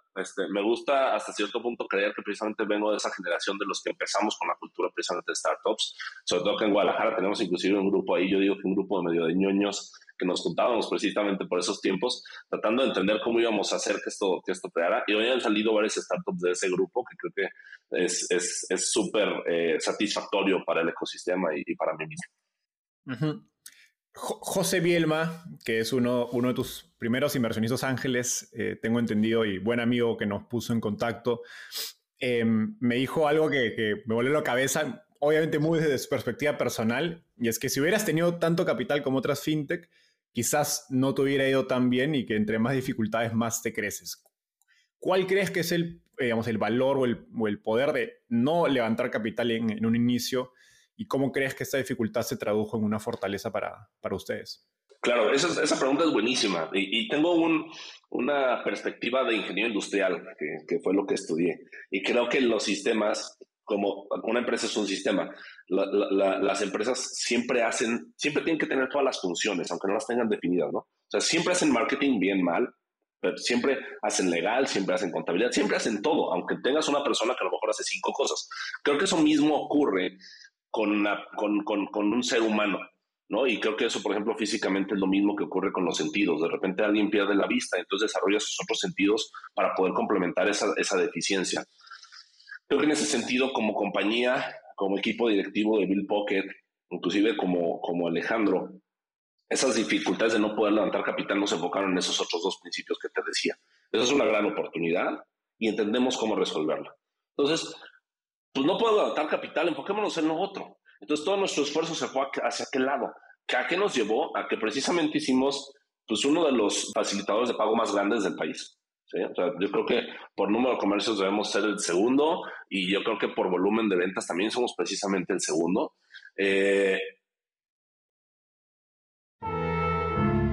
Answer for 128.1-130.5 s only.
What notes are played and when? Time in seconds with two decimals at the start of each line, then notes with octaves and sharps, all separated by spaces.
129.43 E2 A4 A#4
130.16 C#2 G#2 A3 F4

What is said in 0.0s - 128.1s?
Este, me gusta hasta cierto punto creer que precisamente vengo de esa generación de los que empezamos con la cultura precisamente de startups. Sobre todo que en Guadalajara tenemos inclusive un grupo ahí, yo digo que un grupo de medio de ñoños que nos juntábamos precisamente por esos tiempos, tratando de entender cómo íbamos a hacer que esto, que esto creara. Y hoy han salido varios startups de ese grupo que creo que es súper es, eh, satisfactorio para el ecosistema y, para mí mismo. José Bielma, que es uno, uno de tus primeros inversionistas ángeles, eh, tengo entendido, y buen amigo que nos puso en contacto, em, me dijo algo que, me volvió la cabeza, obviamente muy desde su perspectiva personal, y es que si hubieras tenido tanto capital como otras fintech, quizás no te hubiera ido tan bien y que entre más dificultades más te creces. ¿Cuál crees que es el, digamos, el valor o el, poder de no levantar capital en, en un inicio? ¿Y cómo crees que esta dificultad se tradujo en una fortaleza para, para ustedes? Claro, esa, esa pregunta es buenísima y, tengo un, una perspectiva de ingeniero industrial, que, que, fue lo que estudié. Y creo que los sistemas, como una empresa es un sistema, las empresas siempre hacen, siempre tienen que tener todas las funciones, aunque no las tengan definidas, ¿no? O sea, siempre hacen marketing bien, mal, pero siempre hacen legal, siempre hacen contabilidad, siempre hacen todo, aunque tengas una persona que a lo mejor hace cinco cosas. Creo que eso mismo ocurre con, con, con, con un ser humano. ¿No? Y creo que eso, por ejemplo, físicamente es lo mismo que ocurre con los sentidos. De repente alguien pierde la vista, entonces desarrolla sus otros sentidos para poder complementar esa, esa deficiencia. Creo que en ese sentido, como compañía, como equipo directivo de Bill Pocket, inclusive como, como Alejandro, esas dificultades de no poder levantar capital nos enfocaron en esos otros dos principios que te decía. Esa es una gran oportunidad y entendemos cómo resolverla. Entonces, pues no puedo levantar capital, enfoquémonos en lo otro. Entonces todo nuestro esfuerzo se fue hacia aquel lado. ¿A qué nos llevó? A que precisamente hicimos pues uno de los facilitadores de pago más grandes del país. yo creo que por número de comercios debemos ser el segundo y yo creo que por volumen de ventas también somos precisamente el segundo. Eh,